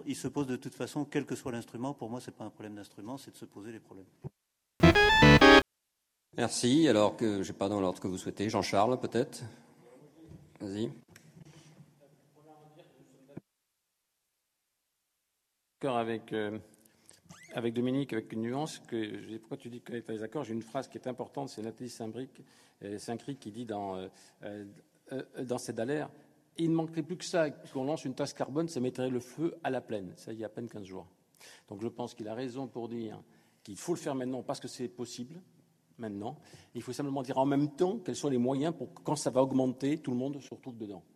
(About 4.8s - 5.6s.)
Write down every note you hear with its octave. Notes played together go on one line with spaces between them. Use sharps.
F2 E3
G#4
A5
D2 A3 B4
C#4 D#4 G4 G#4